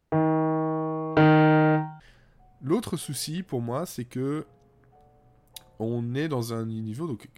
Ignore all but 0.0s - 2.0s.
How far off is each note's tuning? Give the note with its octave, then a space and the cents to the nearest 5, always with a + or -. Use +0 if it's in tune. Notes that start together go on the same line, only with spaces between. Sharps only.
D#3 +30
D#3 -5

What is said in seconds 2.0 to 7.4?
L'autre souci pour moi, c'est que on est dans un niveau,